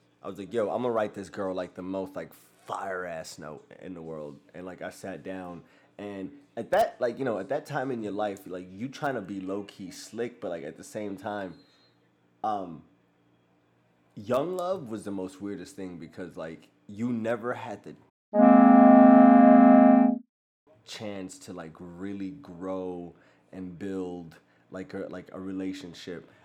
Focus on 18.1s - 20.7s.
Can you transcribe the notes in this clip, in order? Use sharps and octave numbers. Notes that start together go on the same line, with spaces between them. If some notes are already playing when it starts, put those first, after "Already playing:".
G#3 A#3 C4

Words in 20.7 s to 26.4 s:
chance to like really grow and build like a like a relationship